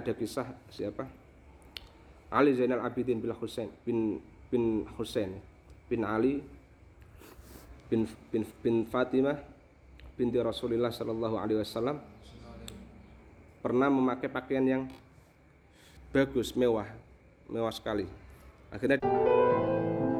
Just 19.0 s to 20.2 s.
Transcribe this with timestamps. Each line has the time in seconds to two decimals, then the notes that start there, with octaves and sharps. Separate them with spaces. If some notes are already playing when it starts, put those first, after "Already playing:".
19.02 B2 G4
19.14 A4
19.26 B4
19.38 C5
19.50 A2 E3 C5
19.97 C3 E3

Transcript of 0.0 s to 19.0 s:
ada kisah siapa? Ali Zainal Abidin bin Husain bin bin Husain bin Ali bin bin, bin Fatimah binti Rasulullah Shallallahu Alaihi Wasallam pernah memakai pakaian yang bagus mewah mewah sekali Akhirnya